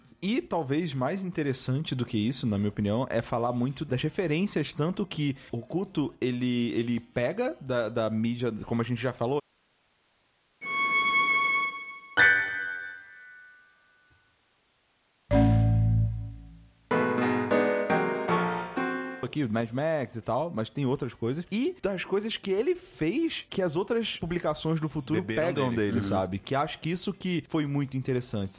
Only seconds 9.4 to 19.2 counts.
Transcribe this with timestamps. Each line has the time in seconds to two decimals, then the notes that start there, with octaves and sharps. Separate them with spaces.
10.67 C#6 C#7
12.17 F#6 G6 A6 B6 C#7
15.31 A1 A3 C#4 D5
16.91 G#2 B2 A3 B4 B5
17.18 G#2 B2
17.51 G#3 B3 D4 D#4
17.90 C3 F#3 G#3 A#3 D#5 G5
18.28 A#1 F3 A4 C#6
18.76 C4 F#4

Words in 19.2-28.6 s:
aqui, Mad Max e tal, mas tem outras coisas, e das coisas que ele fez que as outras publicações do futuro Beberam pegam dele. dele, sabe? Que acho que isso que foi muito interessante.